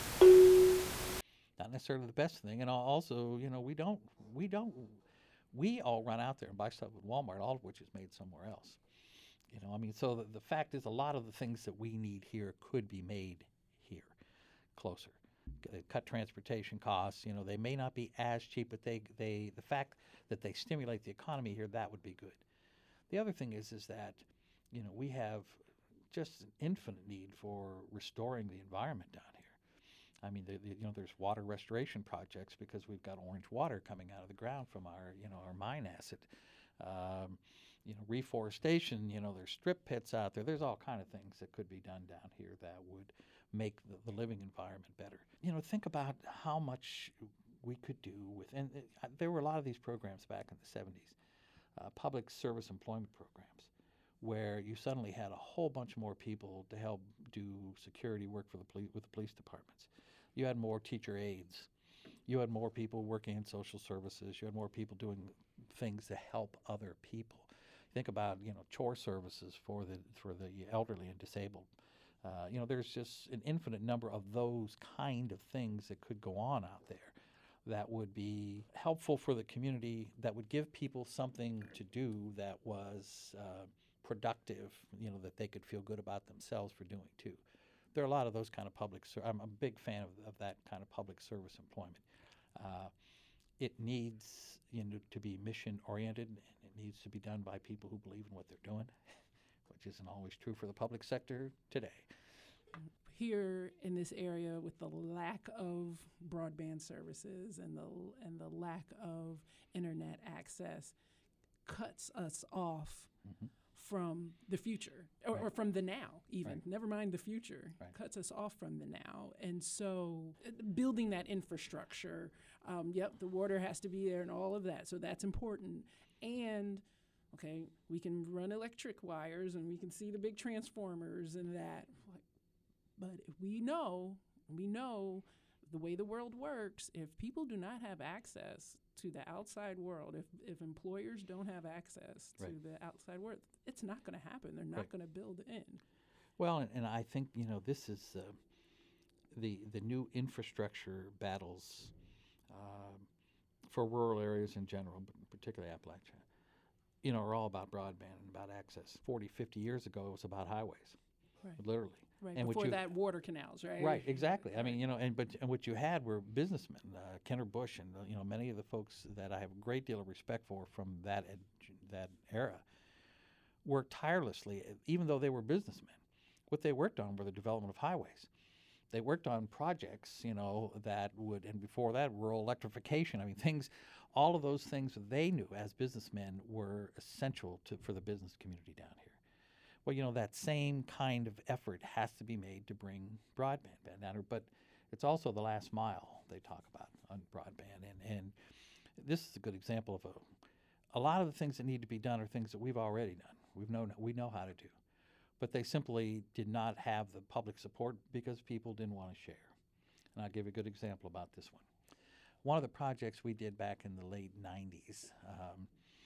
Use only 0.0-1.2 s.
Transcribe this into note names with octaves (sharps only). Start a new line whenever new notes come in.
F#4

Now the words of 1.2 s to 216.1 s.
not necessarily the best thing, and also you know we don't we don't we all run out there and buy stuff at Walmart, all of which is made somewhere else. You know, I mean, so the, the fact is, a lot of the things that we need here could be made here, closer. C- Cut transportation costs. You know, they may not be as cheap, but they they the fact that they stimulate the economy here that would be good. The other thing is is that, you know, we have just an infinite need for restoring the environment down here. I mean, the, the, you know, there's water restoration projects because we've got orange water coming out of the ground from our, you know, our mine asset. Um, you know, reforestation. You know, there's strip pits out there. There's all kind of things that could be done down here that would make the, the living environment better. You know, think about how much we could do with, and uh, there were a lot of these programs back in the 70s, uh, public service employment programs where you suddenly had a whole bunch more people to help do security work for the police with the police departments. You had more teacher aides. You had more people working in social services. You had more people doing things to help other people. Think about you know chore services for the for the elderly and disabled. Uh, you know, there's just an infinite number of those kind of things that could go on out there that would be helpful for the community, that would give people something to do that was uh, productive, you know, that they could feel good about themselves for doing too. There are a lot of those kind of public, ser- I'm a big fan of, of that kind of public service employment. Uh, it needs you know, to be mission oriented and it needs to be done by people who believe in what they're doing, which isn't always true for the public sector today. here in this area with the lack of broadband services and the and the lack of internet access cuts us off from the future or, or from the now even. Right. never mind the future. Right. cuts us off from the now. And so uh, building that infrastructure um, yep the water has to be there and all of that. So that's important. And okay we can run electric wires and we can see the big transformers and that. But if we know, we know the way the world works, if people do not have access to the outside world, if, if employers don't have access to Right. the outside world, it's not going to happen. They're not Right. going to build in. Well, and, and I think you know this is uh, the the new infrastructure battles um, for rural areas in general, but particularly Appalachia. You know, are all about broadband and about access. 40, 50 years ago, it was about highways, Right. literally. Right. And Before you- that, water canals, right? Right, exactly. I mean, you know, and but and what you had were businessmen, uh, Kenner Bush, and uh, you know many of the folks that I have a great deal of respect for from that ed- that era, worked tirelessly, even though they were businessmen. What they worked on were the development of highways. They worked on projects, you know, that would, and before that, rural electrification. I mean, things, all of those things they knew as businessmen were essential to for the business community down here. Well, you know, that same kind of effort has to be made to bring broadband down but it's also the last mile they talk about on broadband. And, and this is a good example of a, a lot of the things that need to be done are things that we've already done. We've known, we know how to do. But they simply did not have the public support because people didn't want to share. And I'll give you a good example about this one. One of the projects we did back in the late 90s, um,